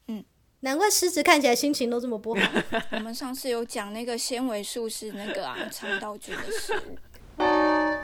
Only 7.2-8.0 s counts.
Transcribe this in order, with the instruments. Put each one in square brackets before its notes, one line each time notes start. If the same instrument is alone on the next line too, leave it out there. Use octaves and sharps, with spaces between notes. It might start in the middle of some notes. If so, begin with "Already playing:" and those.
[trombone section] D#4 [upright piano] F#4 A5 [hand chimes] C#5 G#5 C#6 [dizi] D5